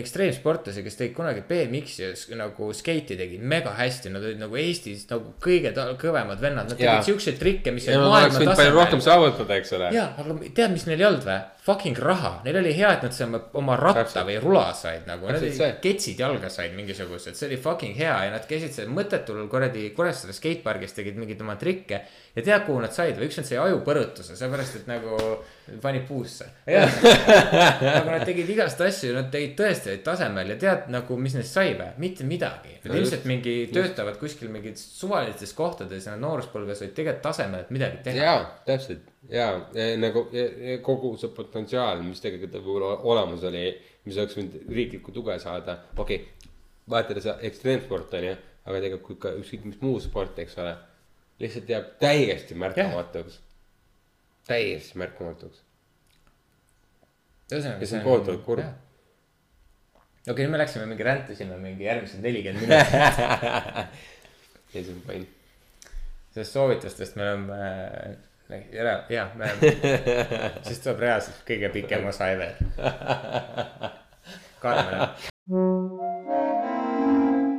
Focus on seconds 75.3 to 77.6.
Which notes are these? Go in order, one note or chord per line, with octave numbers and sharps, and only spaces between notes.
F#3
F5
A3 C#4 D#4
A#3 C4 E4
C#4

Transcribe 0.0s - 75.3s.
ekstreemsportlasi, kes tegid kunagi BMX-i nagu skeiti tegid mega hästi, nad olid nagu Eestis nagu kõige kõvemad vennad, nad tegid siukseid trikke, mis ja nad oleks võinud palju rohkem saavutada, eks ole. ja, aga tead, mis neil ei olnud või? Fucking raha, neil oli hea, et nad selle oma ratta Täpselt. või rula said nagu, nad olid ketsid jalga said mingisugused, see oli fucking hea ja nad käisid seal mõttetul kuradi Kuressaare skatepargis tegid mingeid oma trikke. Ja tead, kuhu nad said või üks on see ajupõrutuse, sellepärast et nagu pani puusse. nagu nad tegid igast asju, nad tegid tõesti tasemel ja tead nagu, mis neist sai või? mitte midagi. No ilmselt mingi töötavad kuskil mingites suvalistes kohtades ja nad nooruspõlves olid tegelikult tasemel, et midagi teha. jaa, täpselt ja, ja nagu ja, ja kogu see potentsiaal, mis tegelikult võib-olla olemas oli, mis oleks võinud riiklikku tuge saada, okei okay,. vaata see ekstreemsport on ju, aga tegelikult ka ükskõik mis muu sport, eks ole. Lihtsalt jääb täiesti märkamatuks. täiesti märkamatuks. ja see on kohutavalt kurb. okei, nüüd me läksime mingi räntasime mingi järgmised nelikümmend minutit ja see on pain. sellest soovitustest me oleme äh, ära, jaa, me oleme, siis tuleb reaalselt kõige pikem osa ever. Karmen,